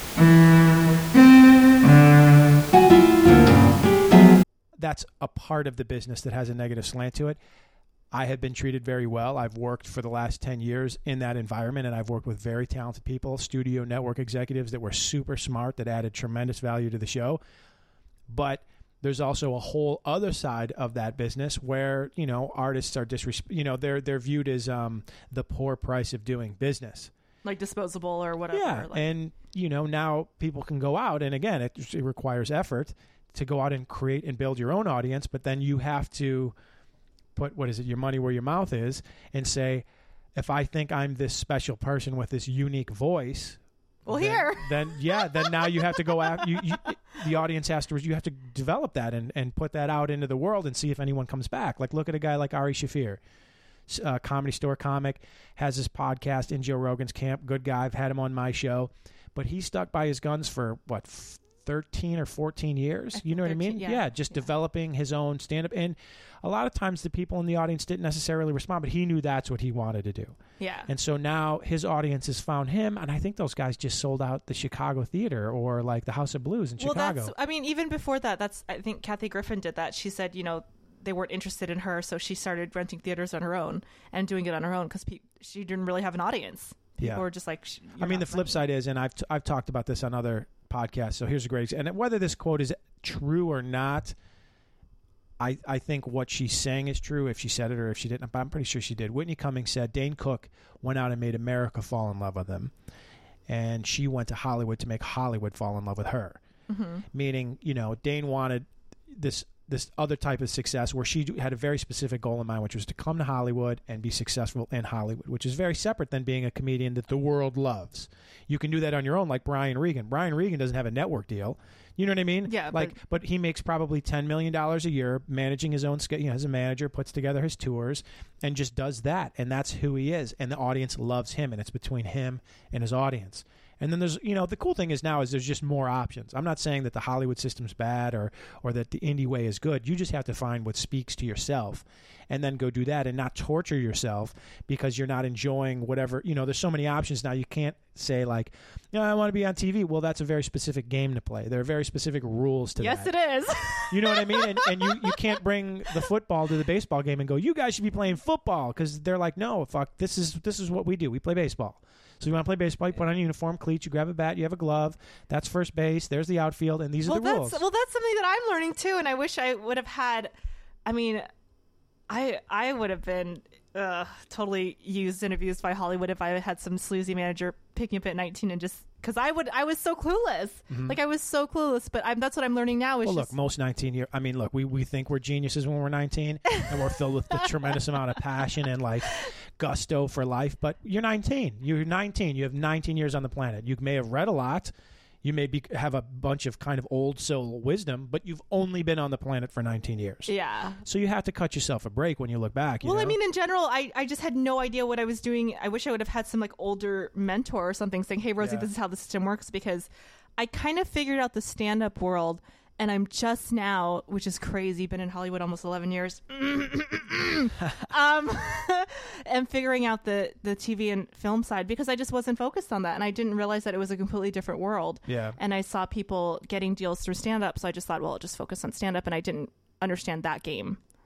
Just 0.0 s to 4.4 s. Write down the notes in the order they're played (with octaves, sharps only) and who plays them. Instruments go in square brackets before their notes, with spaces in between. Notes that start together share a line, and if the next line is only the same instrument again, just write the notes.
[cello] E3
C4
D3
[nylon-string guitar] F#4 F#5 G#5
E4 F4 E5
D2 D3 A#3 F4
G2 A#2 C#3
G#3 G4
F3 F#3 G#3 B3 G#4 E5